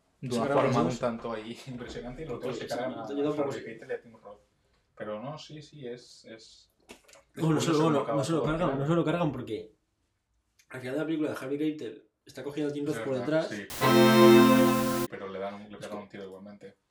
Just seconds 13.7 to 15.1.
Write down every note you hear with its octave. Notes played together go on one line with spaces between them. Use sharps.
C3 A3 C4 F4 C5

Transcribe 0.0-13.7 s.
de Se una forma un tanto ahí impresionante y los dos se Sí, cargan sí, a. Keitel y a Tim Roth. Pero no, sí, sí, es... es... No, no, curioso no, no, se lo cargan, no se lo cargan porque al final de la película de Harvey Keitel está cogiendo a Es por detrás Sí,